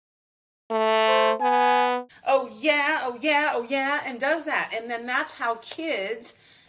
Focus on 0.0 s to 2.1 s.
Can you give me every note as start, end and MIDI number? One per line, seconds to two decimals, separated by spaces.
0.71 1.32 57
1.08 1.34 72
1.41 1.98 59
1.41 1.87 80